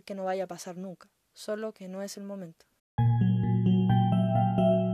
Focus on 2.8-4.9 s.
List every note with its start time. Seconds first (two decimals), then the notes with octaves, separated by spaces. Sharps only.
2.98 A#2 G#5
3.21 F#3
3.43 A#2
3.66 F#3
3.89 A#2 G5
4.12 F#3 E5
4.35 A#2 F5
4.58 F#3 E5